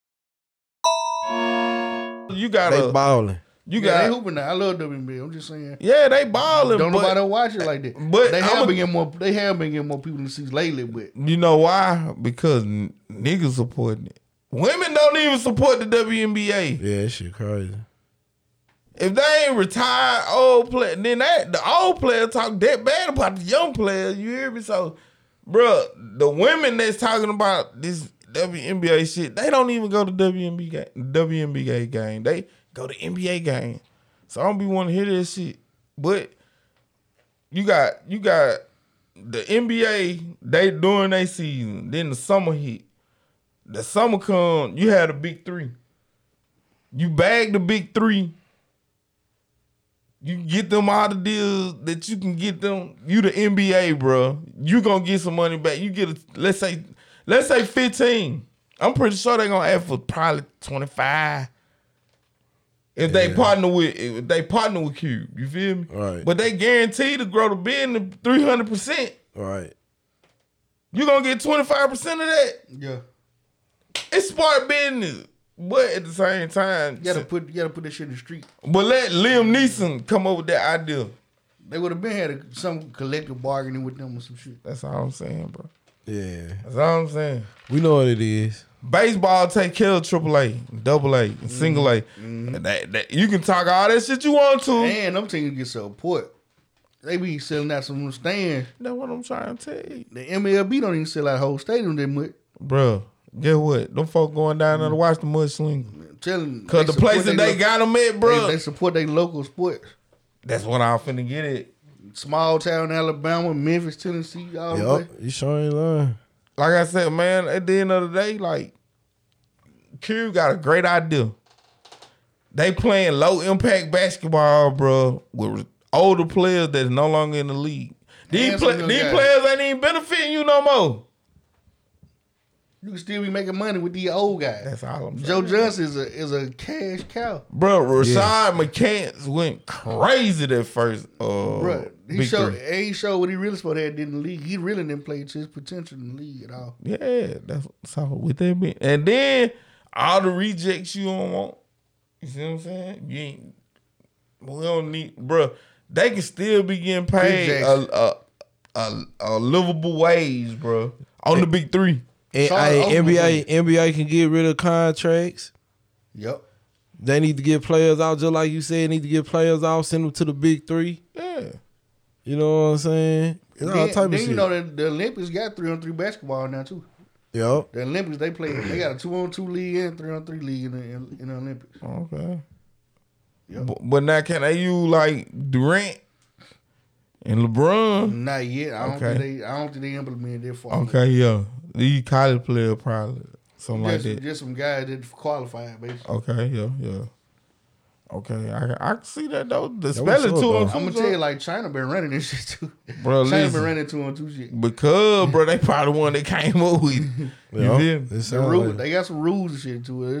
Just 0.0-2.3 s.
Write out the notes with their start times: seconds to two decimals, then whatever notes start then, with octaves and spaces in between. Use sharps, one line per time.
0.84 E5 A#5 B5
1.27 A#3 F4 C#5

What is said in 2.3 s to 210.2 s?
bro, you gotta, balling. You Yeah, they got, hooping now. I love WNBA. I'm just saying. yeah, they balling. Don't but nobody watch it like that. but they have I'ma- been getting more. They have been getting more people to see lately. But you know why? Because n- niggas supporting it. Women don't even support the WNBA. Yeah, that shit crazy. If they ain't retired old player, then that the old player talk that bad about the young players. You hear me? So, bruh, the women that's talking about this WNBA shit, they don't even go to WNBA game, WNBA game. They go to NBA game. So I don't be want to hear this shit. But you got you got the NBA. They during their season. Then the summer hit. The summer come. You had a big three. You bag the big three. You get them all the deals that you can get them. You the NBA, bro. You gonna get some money back. You get a let's say let's say fifteen. I'm pretty sure they gonna ask for probably twenty five. If they Yeah. partner with if they partner with Cube, you feel me? Right. But they guarantee to grow the business three hundred percent. Right. You gonna get twenty five percent of that. yeah, It's smart business, but at the same time, you gotta put you gotta put that shit in the street. but let Liam Neeson come up with that idea. They would have been had a, some collective bargaining with them or some shit. That's all I'm saying, bro. Yeah. That's all I'm saying. We know what it is. Baseball take care of Triple A, Double A, and Single A. And That, that, you can talk all that shit you want to. And them teams get support. They be selling out some stands. That's what I'm trying to tell you, The MLB don't even sell out whole stadium that much. bro. Guess what? Them folk going down there to mm-hmm. watch the mudslinger. I'm telling Cause the place that they they got them at, they, bro. they support their local sports. That's what I'm finna get it. Small town Alabama, Memphis, Tennessee, all the way. You sure ain't lying. Like I said, man, at the end of the day, like Q got a great idea. They playing low impact basketball, bro, with older players that's no longer in the league. These, these players ain't even benefiting you no more. You can still be making money with these old guys. That's all I'm saying. Joe Johnson is a is a cash cow. Bro, Rashad McCants went crazy that first. Uh, Bro, he showed three. he showed what he really supposed to have did in the league. He really didn't play to his potential in the league at all. Yeah, that's so with that being, and then all the rejects you don't want. You see what I'm saying? You ain't. We don't need, bro. They can still be getting paid Rejects. a, a, a, a livable wage, bro. On the big three. And, Charlotte NBA NBA can get rid of contracts. Yep. They need to get players out, just like you said. Need to get players out, send them to the big three. Yeah. You know what I'm saying? It's all Then, type of then shit. you know that the Olympics got three on three basketball now too. Yup. The Olympics they play they got a two on two league and three on three league in the in, in the Olympics. Okay. Yep. But, but now can they use like Durant and LeBron? Not yet. I don't Okay. think they I don't think they implemented that for Okay, yeah. These college player probably something like that. just some guys that qualified basically. Okay, yeah, yeah. Okay, I I can see that though. The spelling up, two on two, I'm gonna tell you like China been running this shit too. Bro, China listen. been running two on two shit. because bro, they probably the one that came up with. it. You Yup. feel me? The rule, like- they got some rules and shit to it.